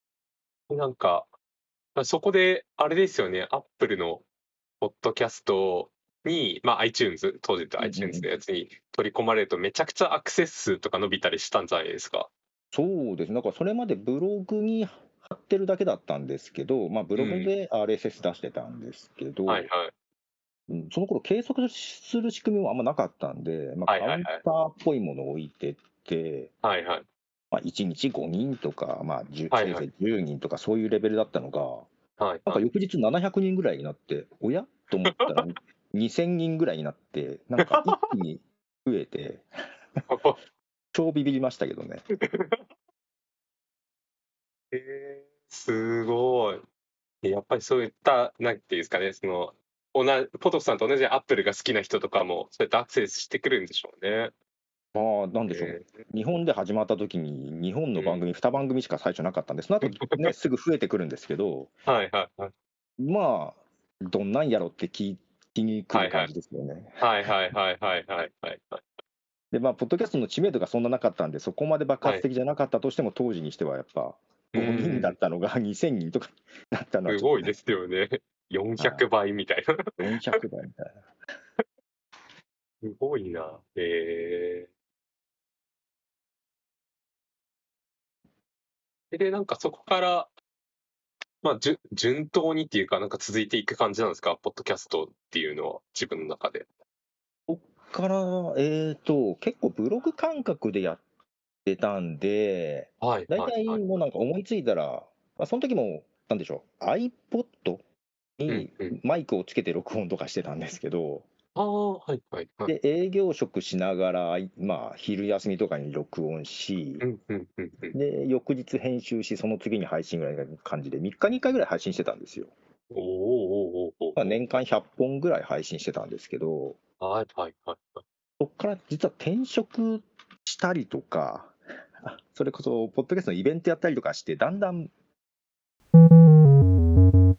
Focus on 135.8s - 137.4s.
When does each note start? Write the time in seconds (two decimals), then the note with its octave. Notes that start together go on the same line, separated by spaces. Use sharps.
135.94 E3
136.11 E3
136.27 D#3
136.45 C#3
136.62 F#2
136.78 E2
136.96 F#2
137.13 F#2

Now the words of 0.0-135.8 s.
なんか、そこで、あれですよね、アップルのポッドキャスト に、まあ iTunes、当時と iTunes のやつに取り込まれると、めちゃくちゃアクセス数とか伸びたりしたんじゃないですか。そうですね。だから、それまでブログに貼ってるだけだったんですけど、まあ、ブログで RSS 出してたんですけど、はいはい。うんその頃計測する仕組みもあんまなかったんで、まあ、カウンターっぽいものを置いてって、はいはい。まあ、1日5人とか、まあ 10, はいはいせいぜい10人とかそういうレベルだったのが、はいなんか翌日700人ぐらいになって、おや？と思ったら 2000人ぐらいになって、なんか一気に 増えて、超ビビりましたけどね。えー、すごい。やっぱりそういった、なんていうんですかね、その、同じ、ポトフさんと同じアップルが好きな人とかも、そうやってアクセスしてくるんでしょうね。まあ、なんでしょう、え日本で始まった時に、日本の番組2番組しか最初なかったんで、その後 ね、すぐ増えてくるんですけど、ーはいはいはい。まあ、どんなんやろって聞きに来る感じですよね。はいはいはいはいはいはいはい。で、まあ、ポッドキャストの知名度がそんななかったんで、そこまで爆発的じゃなかったとしても、当時にしてはやっぱ、5人だったのが2000人とか だったのは、すごいですよね。400倍みたいな。400倍みたいな。すごいな。えー、で、なんかそこから、まあ、じゅ順当にっていうか、なんか続いていく感じなんですか、ポッドキャストっていうのは、自分の中で。そっから、えーと、結構ブログ感覚でやってたんで、はい。大はいはい体もうなんか思いついたら、まあ、その時も、なんでしょう、iPod にマイクをつけて録音とかしてたんですけど、ああ、はいはいはい。で、営業職しながら、まあ、昼休みとかに録音しう、んうんうんうん。で、翌日編集し、その次に配信ぐらいな感じで、3日に1回ぐらい配信してたんですよ。おーおーおーおーまあ、年間100本ぐらい配信してたんですけど、はいはいはいはい。そこから実は転職したりとか、あそれこそ、ポッドキャストのイベントやったりとかして、だんだん